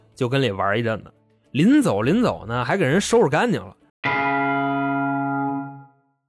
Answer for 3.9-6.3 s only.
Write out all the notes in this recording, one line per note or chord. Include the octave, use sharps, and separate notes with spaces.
C#3 B4